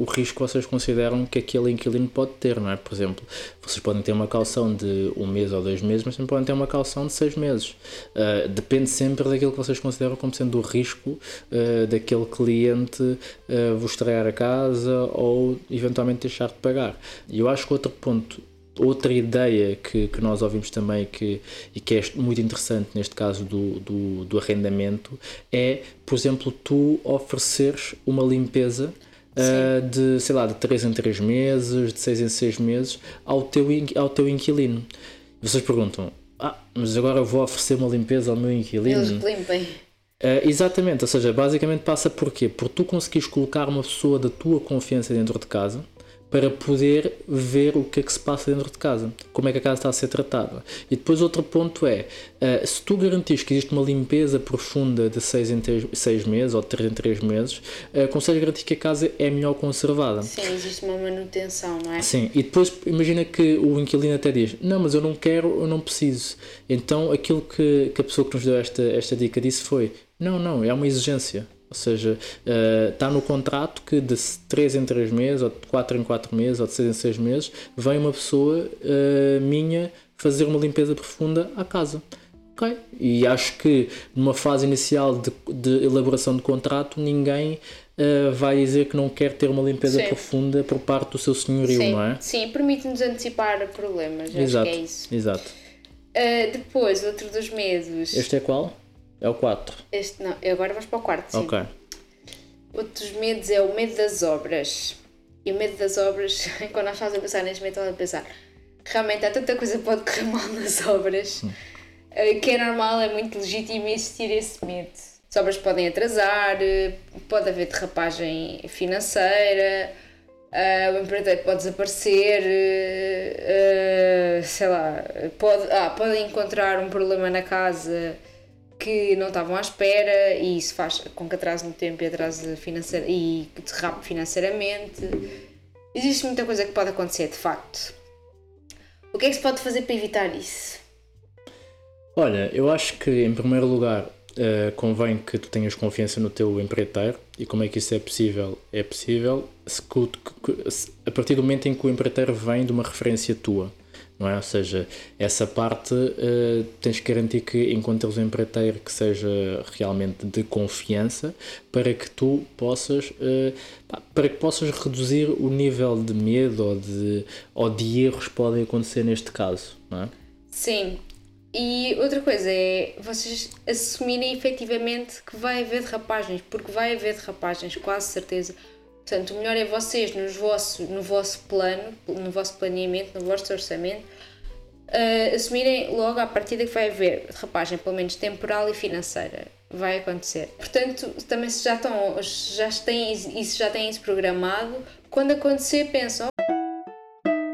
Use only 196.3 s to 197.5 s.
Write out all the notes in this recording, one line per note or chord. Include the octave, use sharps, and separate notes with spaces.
E5
E4 F#5
A4
D#4 E5